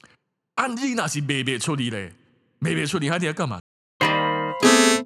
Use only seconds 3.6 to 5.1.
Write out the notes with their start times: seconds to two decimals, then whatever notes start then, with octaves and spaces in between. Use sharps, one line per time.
4.01 D#3 G3 A#3 C5 F5 B5
4.63 A3 B3 C4 G4 G#4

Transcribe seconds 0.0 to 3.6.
案例那是没没处理嘞，没没处理，还得要干嘛？